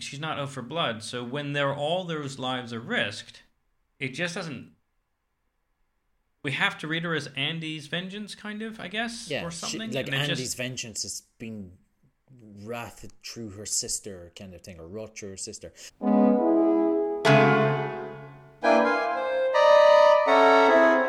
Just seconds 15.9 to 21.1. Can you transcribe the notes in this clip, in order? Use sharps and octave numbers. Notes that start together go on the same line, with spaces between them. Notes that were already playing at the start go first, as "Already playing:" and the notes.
G#3 B3 C#4
E4 G#4
C#3 G#3 A3 C4 F#4
A#3 D4 E4 B4 G5 G#5
F5 G#5 C6
C5
D5 D#5 A#5 B5
C#4 A4 E5 F#5 A#5
C4 E4 G#4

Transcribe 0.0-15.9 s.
She's not out for blood. So when they're all those lives are risked, it just doesn't. We have to read her as Andy's vengeance, kind of, I guess, Yeah, or she- something. like And Andy's just- vengeance has been wrath through her sister, kind of thing, or wrought through her sister.